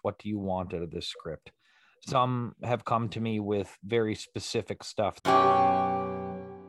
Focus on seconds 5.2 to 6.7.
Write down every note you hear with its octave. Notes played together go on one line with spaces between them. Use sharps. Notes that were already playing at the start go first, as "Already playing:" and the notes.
F#2 B2 C#4 G4